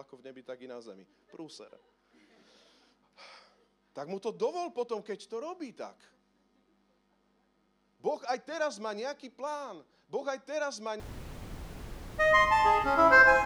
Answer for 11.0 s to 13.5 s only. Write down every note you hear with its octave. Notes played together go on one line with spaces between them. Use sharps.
D#5
C6
A5
G#4
C#4
E4
C5
G#5